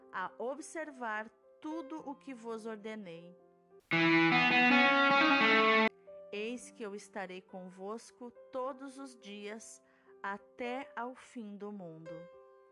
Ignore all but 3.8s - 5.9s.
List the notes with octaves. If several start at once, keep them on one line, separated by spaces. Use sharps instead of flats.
E3
B3
B3
C#4
C#4
D#4
C#4
A3